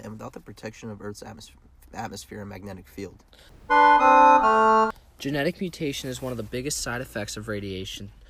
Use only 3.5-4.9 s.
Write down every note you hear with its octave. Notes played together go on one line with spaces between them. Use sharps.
D4 B4 C6
C4 D4 D#6
A3 F6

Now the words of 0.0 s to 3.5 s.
and without the protection of Earth's atmos- atmosphere and magnetic field.